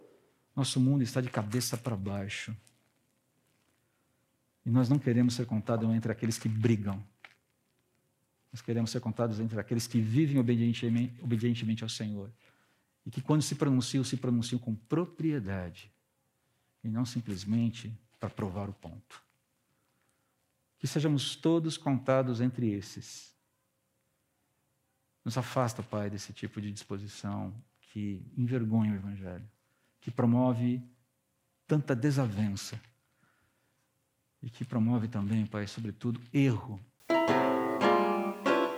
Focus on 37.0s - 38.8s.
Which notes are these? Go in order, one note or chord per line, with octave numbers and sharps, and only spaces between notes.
E4 A#5
A2 C3 F#3 C4
G3 G#3 A#3 F4
C#4 D4 E4 F4 G4 B4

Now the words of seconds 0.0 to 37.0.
Nosso mundo está de cabeça para baixo. E nós não queremos ser contados entre aqueles que brigam. Nós queremos ser contados entre aqueles que vivem obedientemente, obedientemente ao Senhor. E que, quando se pronunciam, se pronunciam com propriedade. E não simplesmente para provar o ponto. Que sejamos todos contados entre esses. Nos afasta, Pai, desse tipo de disposição que envergonha o Evangelho, que promove tanta desavença e que promove também, Pai, sobretudo, erro